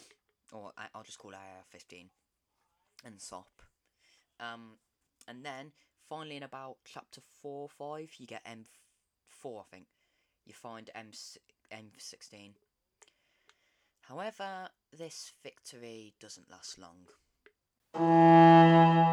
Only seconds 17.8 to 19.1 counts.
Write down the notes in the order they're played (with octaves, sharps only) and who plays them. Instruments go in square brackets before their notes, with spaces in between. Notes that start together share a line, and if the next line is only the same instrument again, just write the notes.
[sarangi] E3